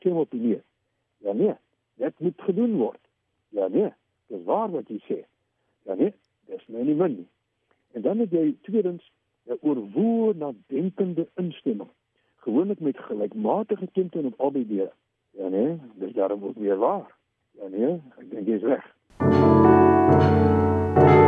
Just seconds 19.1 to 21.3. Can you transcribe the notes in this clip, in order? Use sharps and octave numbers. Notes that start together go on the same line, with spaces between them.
F#2 C#3 F#3 A3 D4
E4
F#4
F#2 D3 A3
F#2 D3 G#3 D4 F#4
A4
G#4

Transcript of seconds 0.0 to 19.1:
keel op die neus. Ja nee, dit moet gedoen word. Ja nee, dis waar wat jy sê. Ja nee, dis nou nie min nie. En dan het jy tweedens 'n oorwoer na denkende instemming. Gewoonlik met gelykmatige klemtoon op albei dele. Ja nee, dis daarom ook weer waar. Ja nee, ek dink jy's reg.